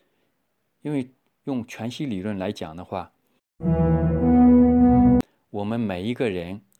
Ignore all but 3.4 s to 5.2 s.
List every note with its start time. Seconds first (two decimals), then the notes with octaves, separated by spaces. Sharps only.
3.63 D#2 E3
4.21 B3
4.79 C2 B2 B3